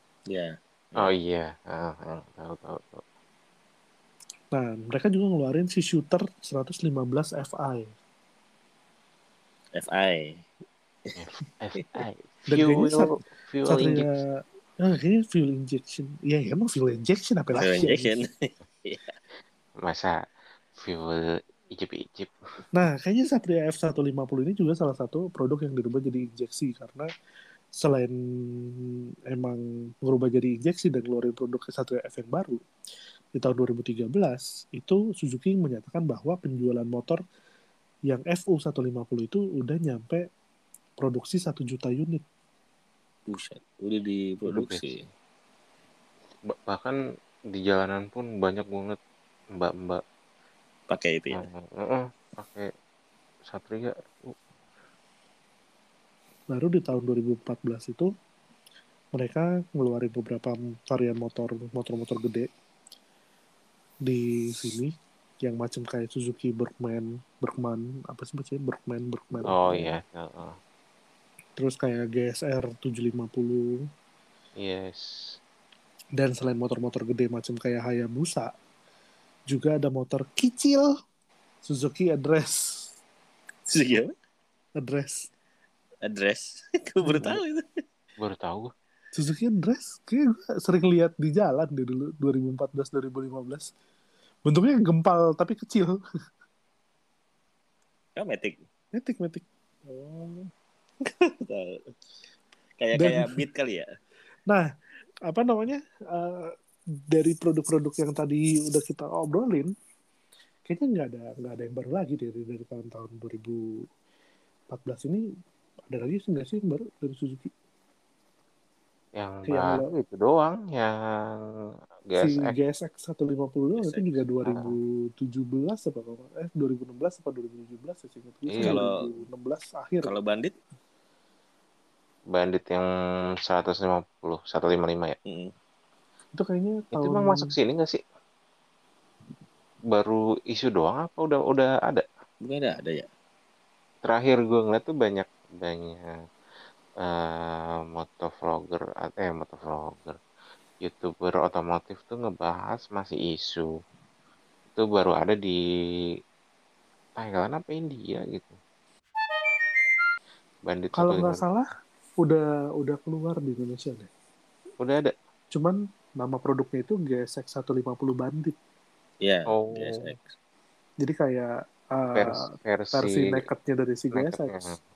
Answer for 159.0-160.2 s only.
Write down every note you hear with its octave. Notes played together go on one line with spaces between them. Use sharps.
A5
D#5
D7
A#6
C7
F6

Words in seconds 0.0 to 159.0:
Ya. Oh iya, ah, ah, tahu tahu tahu. Nah, mereka juga ngeluarin si shooter 115 FI. FI. FI. Dan kayaknya Fuel, sat- fuel Satria, injection. ah, kayaknya fuel injection. Iya, ya, emang fuel injection apa Fuel lagi? injection. Masa fuel ijip-ijip. Nah, kayaknya Satria F150 ini juga salah satu produk yang dirubah jadi injeksi karena selain emang ngerubah jadi injeksi dan ngeluarin produk Satria F yang baru di tahun 2013 itu Suzuki menyatakan bahwa penjualan motor yang FU 150 itu udah nyampe produksi 1 juta unit. Buset. Udah diproduksi. Ba- bahkan di jalanan pun banyak banget mbak-mbak Pakai itu ya. yang eh, pakai Satria. Uh, Baru di tahun 2014 itu mereka ngeluarin beberapa varian motor motor-motor gede di sini yang macam kayak Suzuki Berkman, Berkman apa sih bacanya Berkman, Berkman. Oh iya, heeh. Terus kayak GSR 750 yes. dan selain motor-motor gede macam kayak Hayabusa juga ada motor kecil Suzuki Address. Suzuki apa? Address. Address. Gue baru tahu itu. Baru tahu gue. Suzuki Address kayak gue sering lihat di jalan deh dulu 2014 2015 bentuknya gempal tapi kecil Oh, Matic. metik metik Oh. Kayak Dan- kayak beat kali ya. nah apa namanya eh, dari produk-produk yang tadi udah kita obrolin kayaknya nggak ada nggak ada yang baru lagi dari dari tahun-tahun 2014 ini ada lagi sih nggak sih yang baru dari Suzuki Yang Yang baru itu doang, yang si GSX. GSX 150 doang itu GSX. juga 2017 apa kalau eh 2016 apa 2017 ya seingat gue Iya. Kalau- 2016 akhir Kalau bandit, Bandit yang 150, 155 ya. mm, itu kayaknya Itu tahun emang masuk sini nggak sih? Baru isu doang apa udah udah ada? bukan ada ada ya. Terakhir gue ngeliat tuh banyak banyak eh motovlogger eh motovlogger youtuber otomotif tuh ngebahas masih isu itu baru ada di Thailand apa India gitu